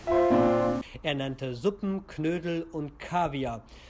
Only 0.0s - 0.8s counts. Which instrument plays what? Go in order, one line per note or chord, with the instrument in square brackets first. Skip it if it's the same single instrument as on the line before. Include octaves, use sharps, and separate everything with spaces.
[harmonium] F4 [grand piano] C5 E5
[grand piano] A#2 C4 D4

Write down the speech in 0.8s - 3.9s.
Er nannte Suppen, Knödel und Kaviar.